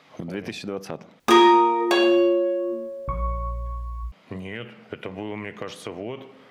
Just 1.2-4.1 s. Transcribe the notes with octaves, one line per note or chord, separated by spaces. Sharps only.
A#3 F4 A#4 D#6
C#5
A#1 C#6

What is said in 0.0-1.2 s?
В 2020.